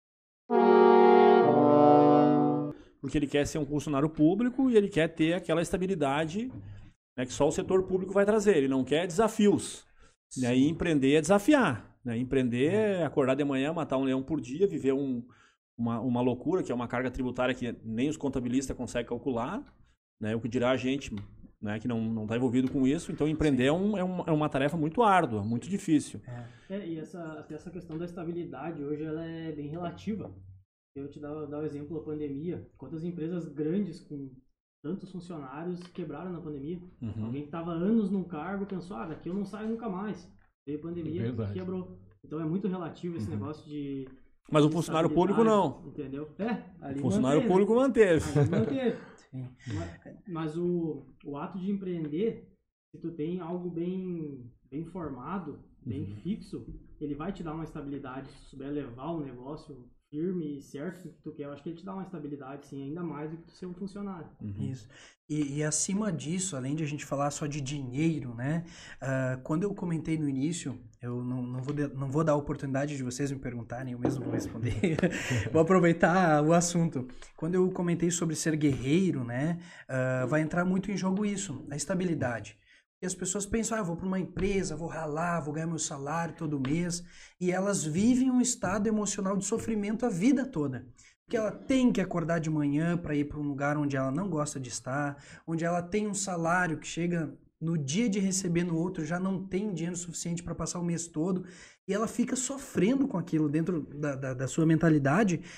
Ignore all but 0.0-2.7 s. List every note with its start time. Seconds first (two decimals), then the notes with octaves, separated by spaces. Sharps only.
0.52 G3 A#3 F#4 G#4
1.43 B2 D3